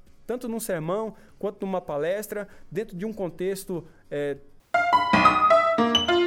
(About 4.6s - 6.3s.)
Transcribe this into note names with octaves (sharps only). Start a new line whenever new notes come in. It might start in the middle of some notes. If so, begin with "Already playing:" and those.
F5
B5
B1
D#6
E5
A#3
F#7
F4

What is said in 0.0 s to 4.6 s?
Tanto num sermão quanto numa palestra, dentro de um contexto é,